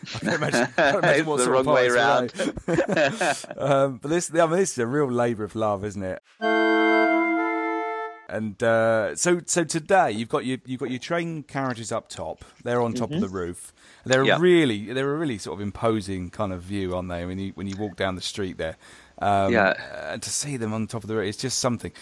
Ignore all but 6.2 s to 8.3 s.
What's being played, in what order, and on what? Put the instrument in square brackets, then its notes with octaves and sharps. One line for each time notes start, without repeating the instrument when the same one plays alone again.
[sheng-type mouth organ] A3 G6 [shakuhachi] E4 [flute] F5
[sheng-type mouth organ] A4